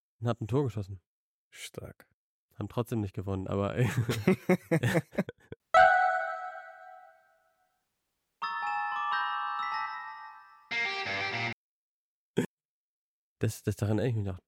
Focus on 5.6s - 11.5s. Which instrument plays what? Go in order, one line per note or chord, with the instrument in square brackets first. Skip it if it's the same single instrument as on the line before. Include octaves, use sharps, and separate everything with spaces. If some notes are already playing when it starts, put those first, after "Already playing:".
[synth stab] E5 F#5 G5
[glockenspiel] A#5 C#6 D#6 E6 A6
G#5 E7
C6 D6
B5 C#6 E6 G6 A#6
E6 B6
A5 A#6
[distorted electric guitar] A#3
G4
G2
G4
A#2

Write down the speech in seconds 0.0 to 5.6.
Und hab ein Tor geschossen. Stark. Haben trotzdem nicht gewonnen, aber